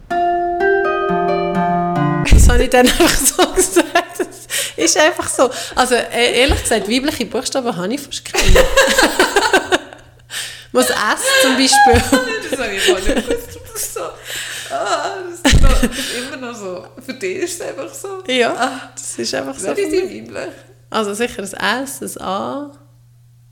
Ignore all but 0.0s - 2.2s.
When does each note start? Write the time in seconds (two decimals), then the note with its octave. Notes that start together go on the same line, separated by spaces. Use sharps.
0.10 F4
0.60 G4
0.84 D#5
1.09 F3
1.28 D5
1.55 F3
1.95 D3